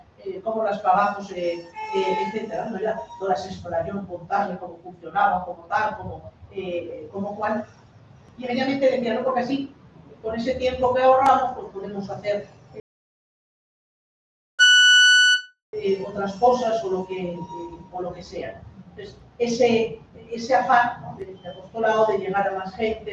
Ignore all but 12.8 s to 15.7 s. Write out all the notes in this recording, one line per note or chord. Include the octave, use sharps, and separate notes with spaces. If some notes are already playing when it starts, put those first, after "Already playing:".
F#6